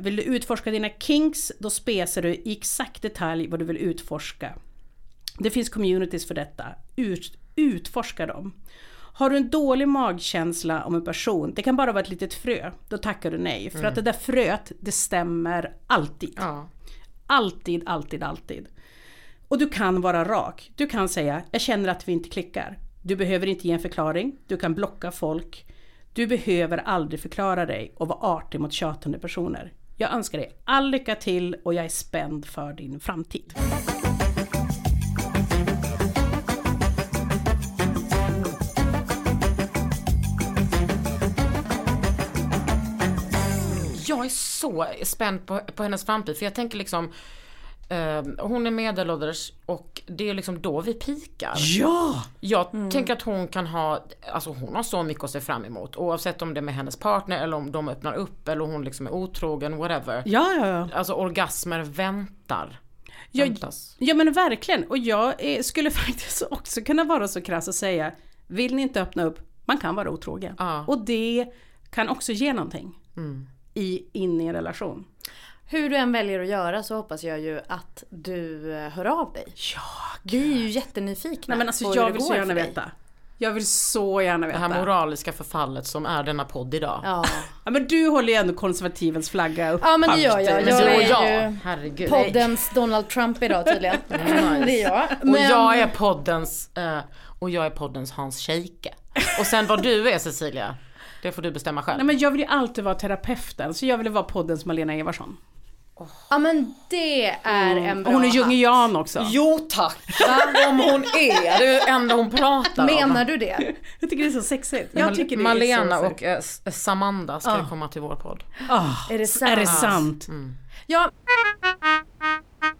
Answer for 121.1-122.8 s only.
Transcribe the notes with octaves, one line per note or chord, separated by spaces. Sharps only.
B4
A#4
G#4
F#4
D#4
D#4
D#4